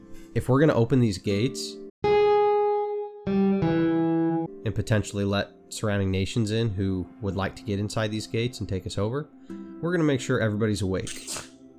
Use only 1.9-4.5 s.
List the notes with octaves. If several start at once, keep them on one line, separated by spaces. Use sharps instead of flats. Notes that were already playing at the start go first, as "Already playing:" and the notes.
G#4
G3
E3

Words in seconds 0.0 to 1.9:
if we're going to open these gates